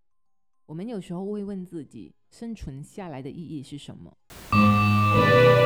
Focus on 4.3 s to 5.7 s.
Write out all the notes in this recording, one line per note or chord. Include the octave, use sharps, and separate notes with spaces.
G#2 G#3 D6
B2 D#3 B4 D5